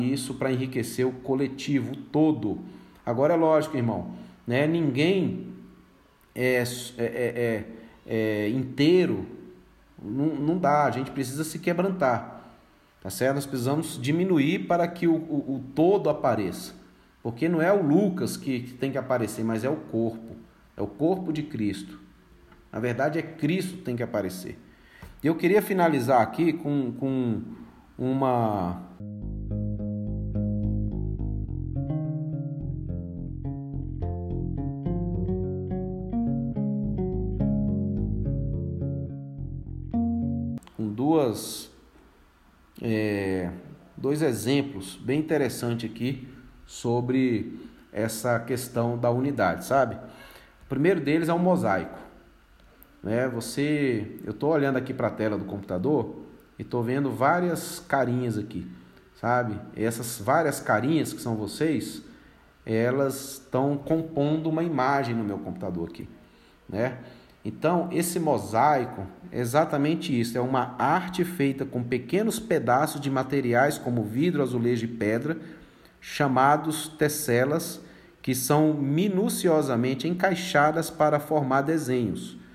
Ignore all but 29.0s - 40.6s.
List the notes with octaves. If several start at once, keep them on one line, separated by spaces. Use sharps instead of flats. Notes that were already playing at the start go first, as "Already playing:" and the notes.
Already playing: G#2
G#1
G#2
G#2
G#1
G#2
G#1
G#1
G#1
F1
C#3
D#3
C#3
C#3
F1
F2
F1
C#3
F1
F2 F3
F1
C#3
G#1 F3
F#2
F#3
C#3
G#1 F#3
G#1
A#3
C#3
C#3 G#3
G#1
F#3
G#1
C#3 G#3
F#2
G#1
C#3
F2
C#3
C#3
F1
F1
F2 A#3
C#3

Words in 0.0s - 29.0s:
Isso para enriquecer o coletivo todo. Agora é lógico, irmão, né? Ninguém é, é, é, é inteiro, não, não dá, a gente precisa se quebrantar. Tá certo? Nós precisamos diminuir para que o, o, o todo apareça. Porque não é o Lucas que, que tem que aparecer, mas é o corpo. É o corpo de Cristo. Na verdade, é Cristo que tem que aparecer. Eu queria finalizar aqui com, com uma